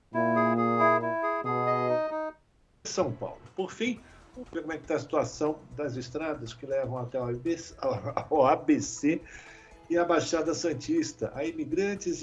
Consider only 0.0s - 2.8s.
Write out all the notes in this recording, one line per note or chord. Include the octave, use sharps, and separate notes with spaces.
A#2 E4
G#4
G#4
E4
E4
G#4
B2 G#4
D#5
D#4
D#4